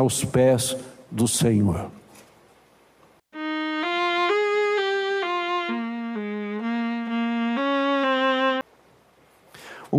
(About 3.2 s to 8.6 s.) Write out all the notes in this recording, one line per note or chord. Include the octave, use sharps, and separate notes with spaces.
D#4
F4
G#4
G4
F4
A#3
G#3
A#3
A#3
C#4
C4